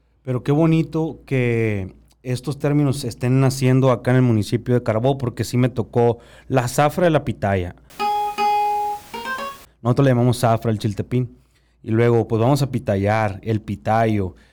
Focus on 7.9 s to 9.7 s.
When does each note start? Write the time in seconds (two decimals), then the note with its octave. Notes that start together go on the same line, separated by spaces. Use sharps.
8.00 G#4
8.38 G#4
9.14 A#4
9.25 C5
9.38 C#5